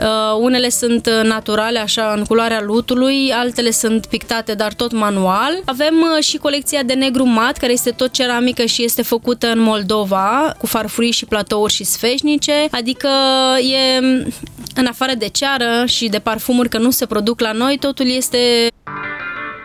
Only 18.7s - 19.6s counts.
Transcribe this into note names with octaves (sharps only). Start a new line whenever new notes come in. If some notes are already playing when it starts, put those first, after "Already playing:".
D3 G3
F4
D4 G4
C4 F4
A3 D4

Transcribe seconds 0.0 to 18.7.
Uh, unele sunt naturale, așa, în culoarea lutului, altele sunt pictate, dar tot manual. Avem uh, și colecția de negru mat, care este tot ceramică și este făcută în Moldova, cu farfurii și platouri și sfeșnice, adică e în afară de ceară și de parfumuri că nu se produc la noi, totul este